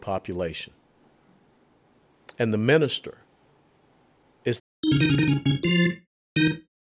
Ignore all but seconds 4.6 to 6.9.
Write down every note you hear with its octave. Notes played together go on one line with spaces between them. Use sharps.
D#4
C#3 C#4
D#3 D#4
C#3 C#4
D#3 D#4
C#3 C#4
C#3 C#4
F3 F4
D#3 D#4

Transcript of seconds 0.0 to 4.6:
population. And the minister is